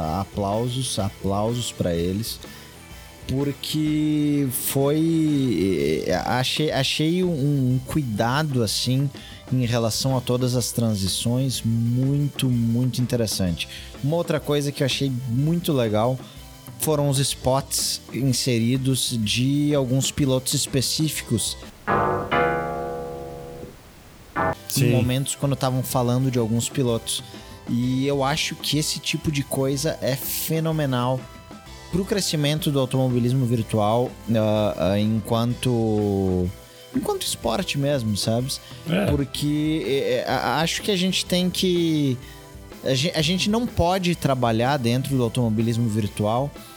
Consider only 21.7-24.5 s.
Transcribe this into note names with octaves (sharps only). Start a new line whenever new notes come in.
G#1 C#2 G2 D3 F#3 G#3
C#2 E3 B3 F4 D5
F#2 C3 E3 D4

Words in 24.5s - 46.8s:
Sim. em momentos quando estavam falando de alguns pilotos e eu acho que esse tipo de coisa é fenomenal para o crescimento do automobilismo virtual uh, uh, enquanto enquanto esporte mesmo, sabes? É. Porque é acho que a gente tem que a gente não pode trabalhar dentro do automobilismo virtual